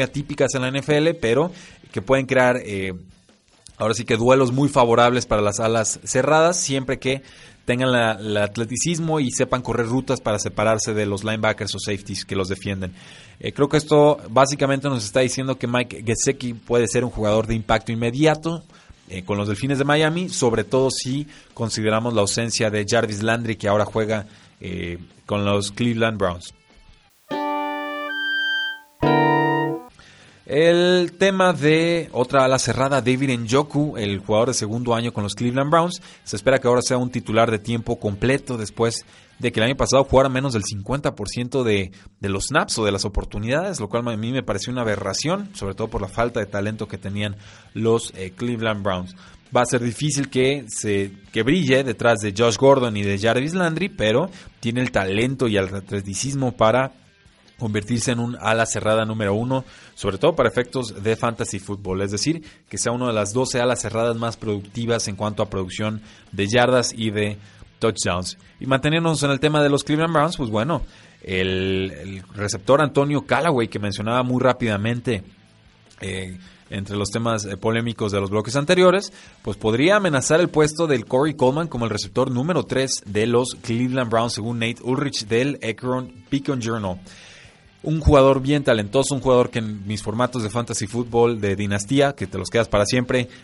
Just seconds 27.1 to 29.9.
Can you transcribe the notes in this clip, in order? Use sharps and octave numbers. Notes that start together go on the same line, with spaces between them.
D4 G4 D5
G6
D3 B3 E4 A#4 G5 A#5